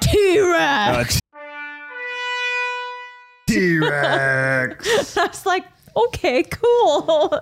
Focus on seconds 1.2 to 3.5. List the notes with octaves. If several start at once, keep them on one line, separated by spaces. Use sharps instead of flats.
D4
B4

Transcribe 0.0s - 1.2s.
T A Rex."